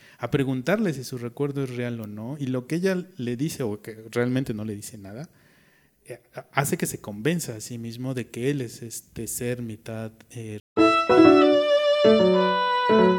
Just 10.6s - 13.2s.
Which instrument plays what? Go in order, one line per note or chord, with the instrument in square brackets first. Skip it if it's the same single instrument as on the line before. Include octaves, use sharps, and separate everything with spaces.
[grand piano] E4 A4 [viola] E5
[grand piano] F#4 B4 [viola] E5
[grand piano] E4
D4 F#4
[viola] D5
[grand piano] A3
F#3
[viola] B4
[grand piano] A3
F#3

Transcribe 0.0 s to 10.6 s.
A preguntarle si su recuerdo es real o no, y lo que ella le dice, o que realmente no le dice nada, eh, hace que se convenza a sí mismo de que él es este ser mitad eh,